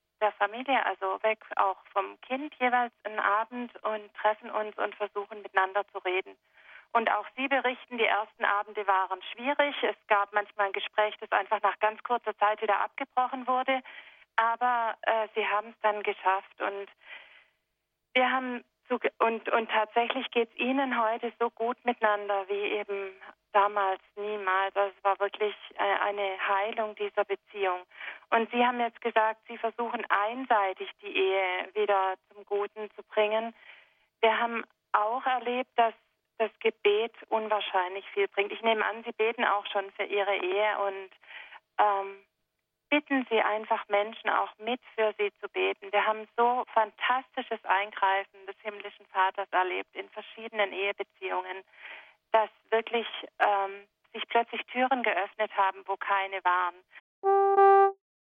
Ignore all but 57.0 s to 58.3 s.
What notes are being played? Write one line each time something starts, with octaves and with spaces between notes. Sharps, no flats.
G4
G4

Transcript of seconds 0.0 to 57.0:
der Familie, also weg auch vom Kind jeweils einen Abend und treffen uns und versuchen miteinander zu reden. Und auch Sie berichten, die ersten Abende waren schwierig. Es gab manchmal ein Gespräch, das einfach nach ganz kurzer Zeit wieder abgebrochen wurde. Aber äh, Sie haben es dann geschafft. Und wir haben so, und, und tatsächlich geht es Ihnen heute so gut miteinander wie eben damals niemals. Also es war wirklich äh, eine Heilung dieser Beziehung. Und Sie haben jetzt gesagt, Sie versuchen einseitig die Ehe wieder zum Guten zu bringen. Wir haben auch erlebt, dass das Gebet unwahrscheinlich viel bringt. Ich nehme an, Sie beten auch schon für Ihre Ehe und ähm, bitten Sie einfach Menschen auch mit für Sie zu beten. Wir haben so fantastisches Eingreifen des himmlischen Vaters erlebt in verschiedenen Ehebeziehungen dass wirklich ähm, sich plötzlich Türen geöffnet haben, wo keine waren.